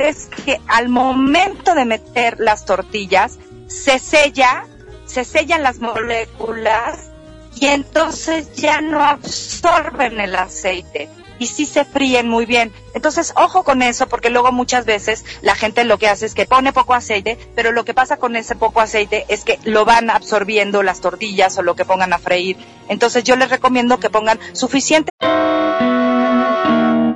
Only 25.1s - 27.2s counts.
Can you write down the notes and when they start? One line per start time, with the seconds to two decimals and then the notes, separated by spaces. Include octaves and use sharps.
25.23 D#4 C5 E5 F#5 C#6
25.80 B3
26.65 A#3 D#4